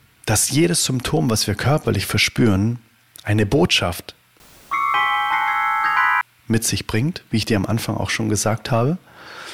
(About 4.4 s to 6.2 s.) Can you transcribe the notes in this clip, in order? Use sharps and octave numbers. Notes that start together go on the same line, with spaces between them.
C#6 D6 E6 C7 C#7
G#5 C6 G6 B6 D#7 G7
A5 C6 F#6 A#6 C7 C#7
E6 G#6 C7
D#6 G6 G#6 A#6 F7
B5 C6 F#6 G6 B6 D7